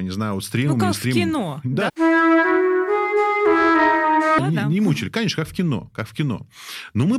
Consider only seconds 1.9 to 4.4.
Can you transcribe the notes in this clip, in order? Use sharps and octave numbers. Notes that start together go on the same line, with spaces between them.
E4
F#4
G#4
G#4
E4
D#4
D#4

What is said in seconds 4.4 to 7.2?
да, не, да, не мучили. Конечно, как в кино. Как в кино. Но мы